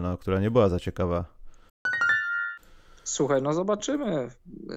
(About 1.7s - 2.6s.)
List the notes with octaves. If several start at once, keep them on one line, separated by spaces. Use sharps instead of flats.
F#6
A#6
F6
A6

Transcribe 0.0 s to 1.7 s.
no, która nie była za ciekawa.